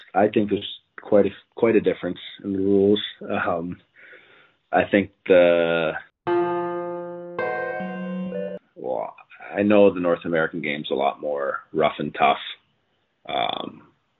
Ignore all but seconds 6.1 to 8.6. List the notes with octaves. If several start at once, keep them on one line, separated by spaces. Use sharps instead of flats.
F3
B4 C5 D#5 F#5
F#3
B4 D5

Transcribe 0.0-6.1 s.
I think there's quite a quite a difference in the rules. Um, I think the